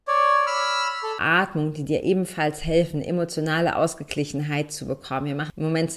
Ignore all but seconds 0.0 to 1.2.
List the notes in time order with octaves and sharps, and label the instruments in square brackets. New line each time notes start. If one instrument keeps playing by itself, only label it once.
[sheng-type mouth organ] C#5 D5
B5 E6 F6
A4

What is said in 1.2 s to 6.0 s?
Atmung, die dir ebenfalls helfen, emotionale Ausgeglichenheit zu bekommen. Wir machen im Moment